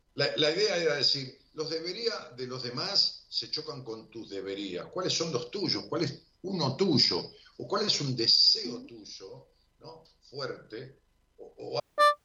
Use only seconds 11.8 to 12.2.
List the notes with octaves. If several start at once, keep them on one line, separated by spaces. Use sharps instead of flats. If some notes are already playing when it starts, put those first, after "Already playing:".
D5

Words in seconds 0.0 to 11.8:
La, la idea era decir, los debería de los demás se chocan con tus deberías. ¿Cuáles son los tuyos? ¿Cuál es uno tuyo? ¿O cuál es un deseo tuyo, ¿no? Fuerte, o, o